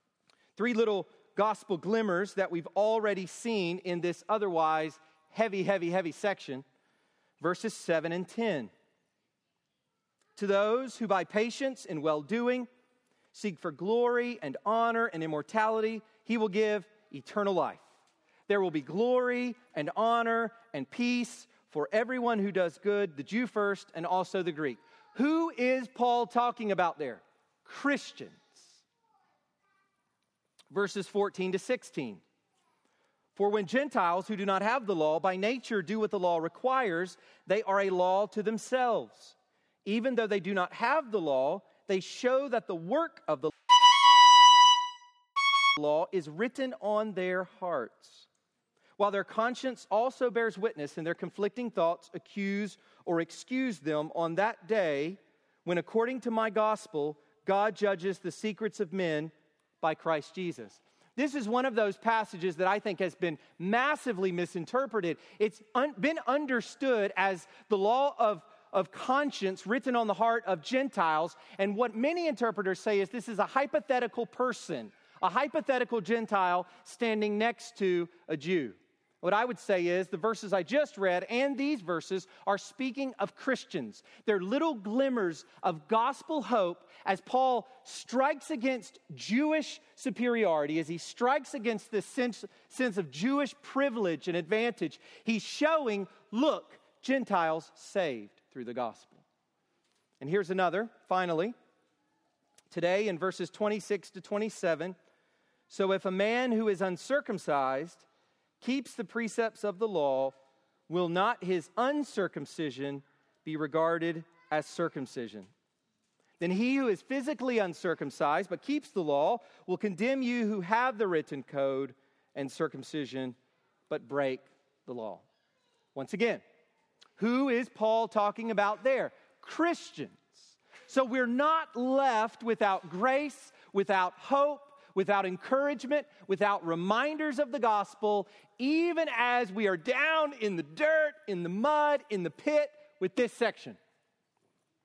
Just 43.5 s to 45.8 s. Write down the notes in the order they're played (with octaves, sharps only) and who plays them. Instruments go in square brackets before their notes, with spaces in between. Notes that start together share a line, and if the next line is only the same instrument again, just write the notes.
[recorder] B5
B5
C#6
B5
C#6
C#6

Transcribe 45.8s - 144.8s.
law is written on their hearts. While their conscience also bears witness and their conflicting thoughts accuse or excuse them on that day when, according to my gospel, God judges the secrets of men by Christ Jesus. This is one of those passages that I think has been massively misinterpreted. It's un- been understood as the law of, of conscience written on the heart of Gentiles. And what many interpreters say is this is a hypothetical person, a hypothetical Gentile standing next to a Jew. What I would say is the verses I just read and these verses are speaking of Christians. They're little glimmers of gospel hope as Paul strikes against Jewish superiority, as he strikes against this sense, sense of Jewish privilege and advantage. He's showing, look, Gentiles saved through the gospel. And here's another, finally. Today in verses 26 to 27. So if a man who is uncircumcised, keeps the precepts of the law, will not his uncircumcision be regarded as circumcision? Then he who is physically uncircumcised but keeps the law will condemn you who have the written code and circumcision but break the law. Once again, who is Paul talking about there? Christians. So we're not left without grace, without hope, without encouragement, without reminders of the gospel, even as we are down in the dirt, in the mud, in the pit with this section.